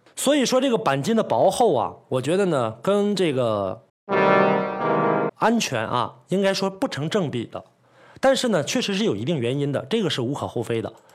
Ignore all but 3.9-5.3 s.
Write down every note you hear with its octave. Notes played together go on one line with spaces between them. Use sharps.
D2 C3 D#3 F#3 G3
C3 D#3 E3 G3 G#3 A#3